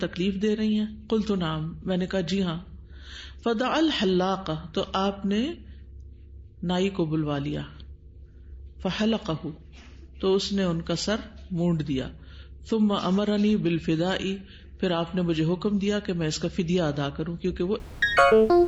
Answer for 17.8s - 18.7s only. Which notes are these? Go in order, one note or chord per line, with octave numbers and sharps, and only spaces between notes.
G#6 A#6
C#5 F5 D#6 F#6 C#7
A3
F4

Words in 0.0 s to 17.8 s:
تکلیف دے رہی ہیں؟ کل تو نام میں نے کہا جی ہاں. فدا الحلاق، تو آپ نے نائی کو بلوا لیا۔ فہل تو اس نے ان کا سر مونڈ دیا۔ تم امرانی بالفدا پھر آپ نے مجھے حکم دیا کہ میں اس کا فدیا ادا کروں، کیونکہ وہ